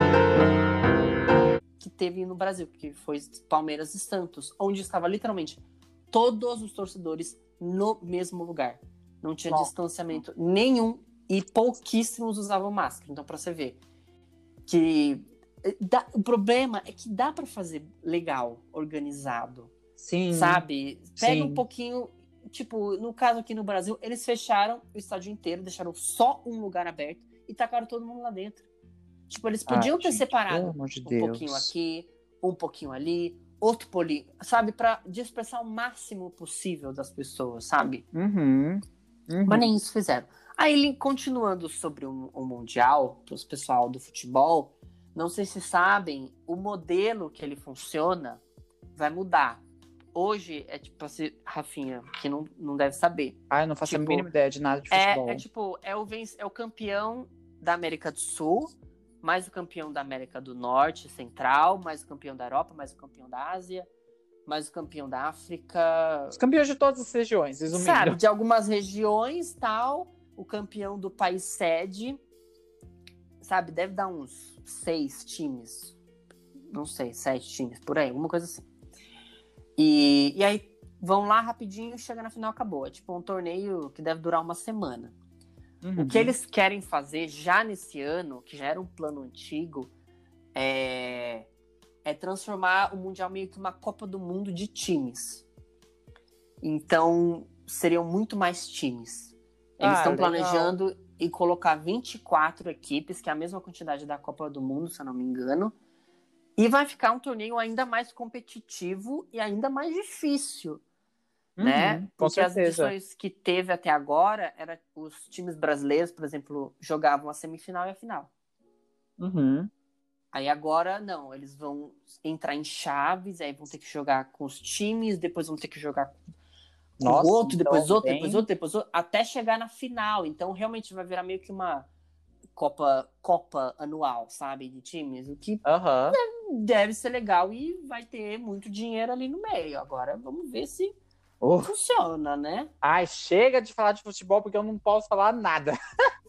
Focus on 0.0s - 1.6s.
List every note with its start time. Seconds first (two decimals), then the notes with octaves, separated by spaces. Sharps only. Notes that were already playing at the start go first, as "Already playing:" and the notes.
Already playing: F#2 D3 F3 A4 B4
0.13 A#4 C5
0.36 F#2 D#3
0.82 C#2 C3 E3
1.28 D#2 D3 F3 A#4 C5